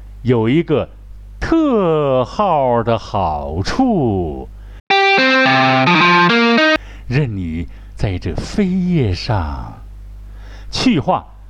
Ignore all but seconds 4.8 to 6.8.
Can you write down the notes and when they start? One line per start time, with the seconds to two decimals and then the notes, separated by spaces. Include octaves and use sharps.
4.91 G4
5.18 C4
5.46 C3
5.87 F3
5.95 D#3
6.01 F3
6.30 A#3
6.58 D#4